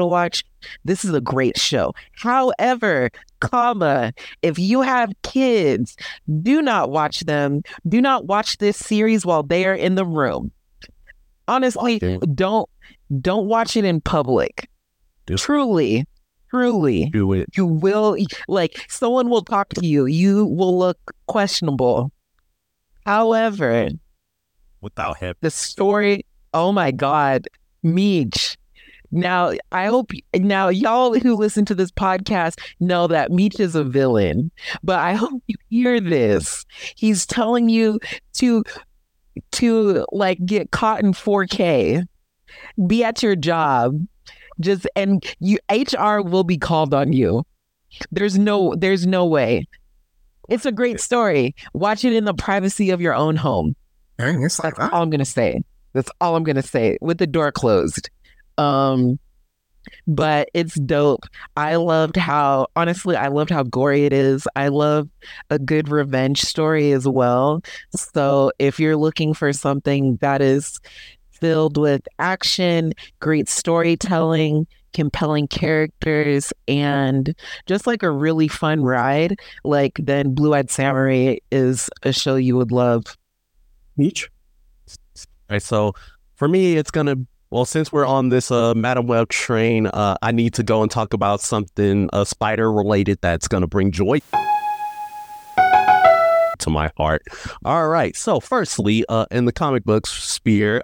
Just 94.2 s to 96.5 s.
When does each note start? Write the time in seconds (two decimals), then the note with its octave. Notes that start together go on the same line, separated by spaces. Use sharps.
94.33 G#5
95.58 F#5
95.73 G#5
95.88 F#5
96.04 E5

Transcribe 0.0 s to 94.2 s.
to watch, this is a great show. However, comma, if you have kids, do not watch them. Do not watch this series while they are in the room. Honestly, don't don't watch it in public. Do- Truly, truly, Do it. you will like someone will talk to you. You will look questionable. However, Without him. the story oh my god meech now i hope now y'all who listen to this podcast know that meech is a villain but i hope you hear this he's telling you to to like get caught in 4k be at your job just and you hr will be called on you there's no there's no way it's a great story watch it in the privacy of your own home Dang, it's like that's that. all I'm gonna say. That's all I'm gonna say with the door closed. Um, but it's dope. I loved how honestly, I loved how gory it is. I love a good revenge story as well. So if you're looking for something that is filled with action, great storytelling, compelling characters, and just like a really fun ride, like then Blue Eyed Samurai is a show you would love. Each. Right. So for me, it's gonna Well, since we're on this uh, Madam Web train, uh, I need to go and talk about something uh, spider related that's going to bring joy